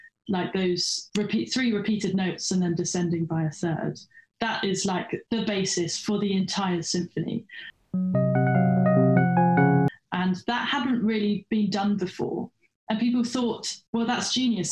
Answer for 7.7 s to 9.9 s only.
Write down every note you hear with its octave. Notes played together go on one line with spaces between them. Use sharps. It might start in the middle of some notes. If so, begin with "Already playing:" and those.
F#3
C3 D#5
C3 F#5
F#5
F#3 F5
F#3
D#5
C3
F3 F#5
F3 G#5
C#3 F#5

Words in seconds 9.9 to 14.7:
And that hadn't really been done before. And people thought, well, that's genius.